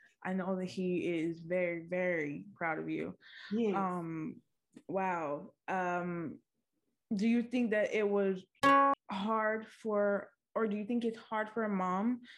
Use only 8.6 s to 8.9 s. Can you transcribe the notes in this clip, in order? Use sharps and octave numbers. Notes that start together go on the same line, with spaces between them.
C#4 B4 C#5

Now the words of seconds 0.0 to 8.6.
I know that he is very, very proud of you. Yes. Um, wow. Um, do you think that it was